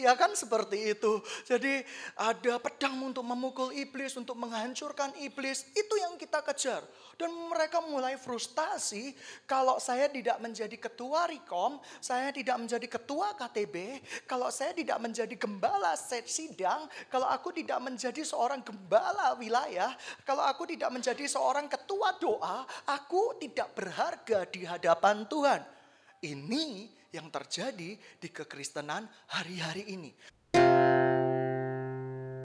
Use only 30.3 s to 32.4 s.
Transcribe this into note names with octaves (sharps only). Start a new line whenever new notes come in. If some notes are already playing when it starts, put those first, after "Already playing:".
C3 F4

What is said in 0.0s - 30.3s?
Ya kan seperti itu. Jadi ada pedang untuk memukul iblis, untuk menghancurkan iblis. Itu yang kita kejar. Dan mereka mulai frustasi kalau saya tidak menjadi ketua Rikom, saya tidak menjadi ketua KTB, kalau saya tidak menjadi gembala set sidang, kalau aku tidak menjadi seorang gembala wilayah, kalau aku tidak menjadi seorang ketua doa, aku tidak berharga di hadapan Tuhan. Ini yang terjadi di kekristenan hari-hari ini.